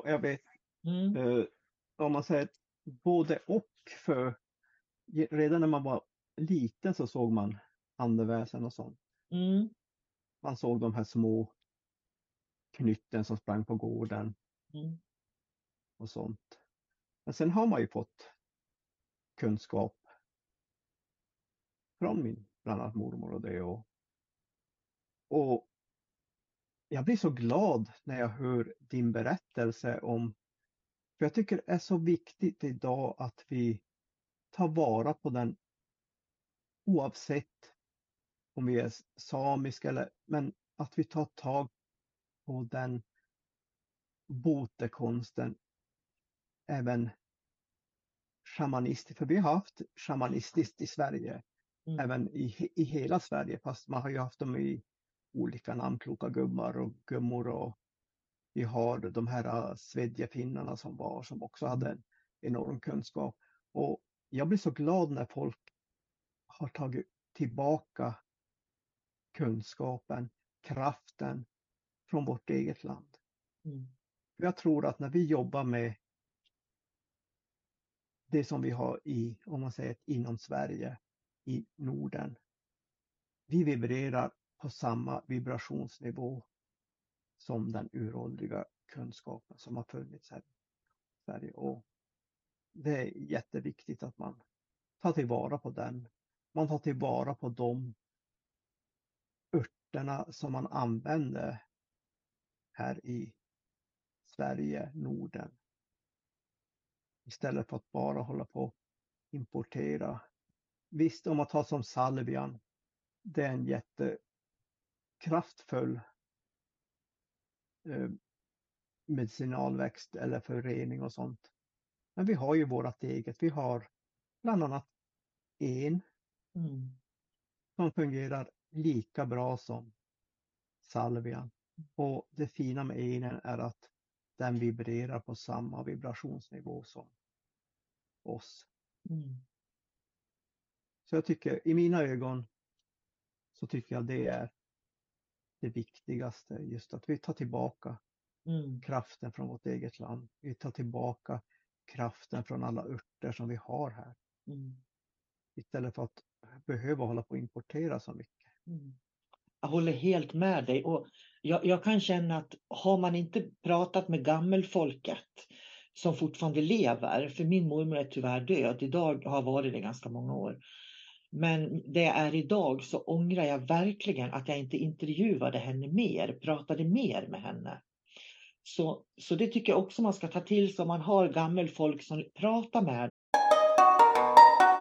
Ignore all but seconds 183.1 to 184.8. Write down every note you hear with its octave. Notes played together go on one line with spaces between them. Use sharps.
G#5
D#5
F#4
A#4
B2
A#5
F#4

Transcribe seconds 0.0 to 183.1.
jag vet. Mm. Uh, om man säger både och för redan när man var liten så såg man andeväsen och sånt. Mm. Man såg de här små knytten som sprang på gården. Mm. Och sånt. Men sen har man ju fått kunskap från min bland annat mormor och det. Och, och jag blir så glad när jag hör din berättelse om, för jag tycker det är så viktigt idag att vi tar vara på den oavsett om vi är samiska eller, men att vi tar tag på den botekonsten även shamanistiskt, för vi har haft shamanistiskt i Sverige, mm. även i, i hela Sverige, fast man har ju haft dem i olika namn, kloka gummar och gummor och vi har de här svedjefinnarna som var, som också hade en enorm kunskap. Och jag blir så glad när folk har tagit tillbaka kunskapen, kraften från vårt eget land. Mm. Jag tror att när vi jobbar med det som vi har i, om man säger inom Sverige, i Norden. Vi vibrerar på samma vibrationsnivå som den uråldriga kunskapen som har funnits här i Sverige. Och det är jätteviktigt att man tar tillvara på den. Man tar tillvara på de örterna som man använder här i Sverige, Norden. Istället för att bara hålla på och importera. Visst, om man tar som salvian, det är en jättekraftfull medicinalväxt eller för rening och sånt. Men vi har ju vårat eget. Vi har bland annat en mm. som fungerar lika bra som salvian. Och det fina med enen är att den vibrerar på samma vibrationsnivå som oss. Mm. Så jag tycker, i mina ögon, så tycker jag det är det viktigaste, just att vi tar tillbaka mm. kraften från vårt eget land. Vi tar tillbaka kraften från alla örter som vi har här. Mm. Istället för att behöva hålla på att importera så mycket. Mm. Jag håller helt med dig och jag, jag, kan känna att har man inte pratat med gammelfolket som fortfarande lever, för min mormor är tyvärr död, idag har varit det ganska många år. Men det är idag så ångrar jag verkligen att jag inte intervjuade henne mer, pratade mer med henne. Så, så det tycker jag också man ska ta till sig om man har gammelfolk som pratar med